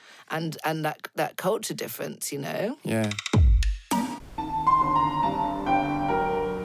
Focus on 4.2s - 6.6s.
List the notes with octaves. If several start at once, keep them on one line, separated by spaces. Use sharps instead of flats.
D#3 A5
C6
G1
A#5
G2 A5
G1 G5
F#3 A#4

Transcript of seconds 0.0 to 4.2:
and and that that culture difference, you know. Yeah.